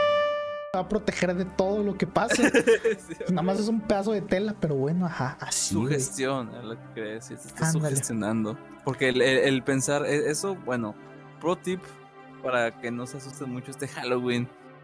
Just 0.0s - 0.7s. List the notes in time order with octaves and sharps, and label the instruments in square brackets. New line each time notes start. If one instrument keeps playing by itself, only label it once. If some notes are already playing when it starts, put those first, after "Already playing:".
Already playing: [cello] D5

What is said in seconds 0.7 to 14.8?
va a proteger de todo lo que pase. nada más es un pedazo de tela, pero bueno, ajá, así. Sugestión, es lo que crees, se está sugestionando. Porque el, pensar, e, eso, bueno, pro tip para que no se asusten mucho este Halloween.